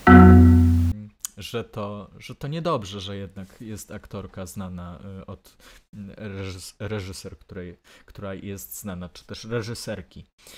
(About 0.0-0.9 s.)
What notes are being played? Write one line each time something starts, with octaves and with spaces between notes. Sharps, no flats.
F2 F#3 B3 F#4 E6